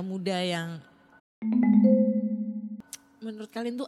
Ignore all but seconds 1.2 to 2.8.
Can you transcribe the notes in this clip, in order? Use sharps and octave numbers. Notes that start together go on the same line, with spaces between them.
A3
B3
G#3
A3
C5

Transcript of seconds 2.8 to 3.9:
menurut kalian tuh